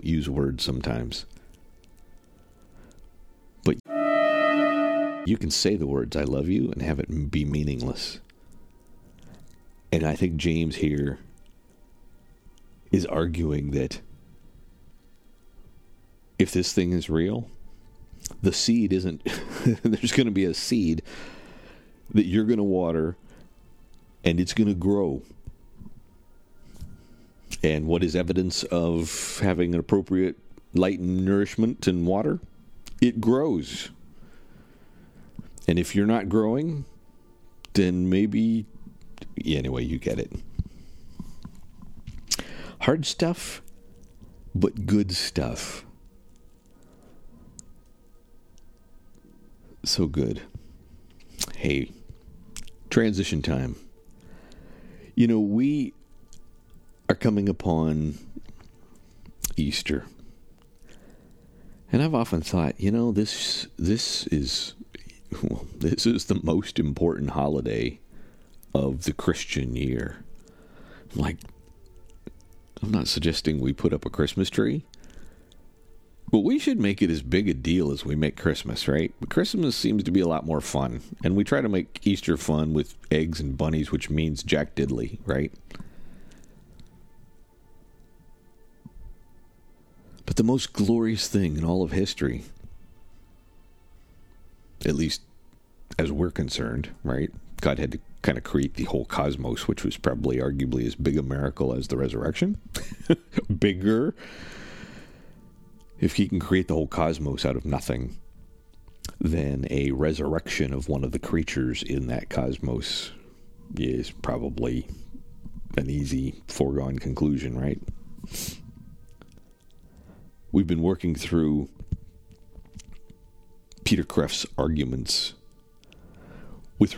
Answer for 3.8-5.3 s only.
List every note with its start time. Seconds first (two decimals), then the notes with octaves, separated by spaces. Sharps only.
3.90 D4 D#5 E5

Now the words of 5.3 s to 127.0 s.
you can say the words I love you and have it be meaningless. And I think James here is arguing that if this thing is real, the seed isn't, there's going to be a seed that you're going to water and it's going to grow. And what is evidence of having an appropriate light and nourishment and water? It grows. And if you're not growing, then maybe, anyway, you get it. Hard stuff, but good stuff. So good. Hey, transition time. You know, we are coming upon Easter. And I've often thought, you know, this this is well, this is the most important holiday of the Christian year. Like I'm not suggesting we put up a Christmas tree. But we should make it as big a deal as we make Christmas, right? Christmas seems to be a lot more fun. And we try to make Easter fun with eggs and bunnies, which means Jack Diddley, right? But the most glorious thing in all of history, at least as we're concerned, right? God had to kind of create the whole cosmos, which was probably arguably as big a miracle as the resurrection. Bigger if he can create the whole cosmos out of nothing, then a resurrection of one of the creatures in that cosmos is probably an easy foregone conclusion, right? We've been working through Peter Kreeft's arguments with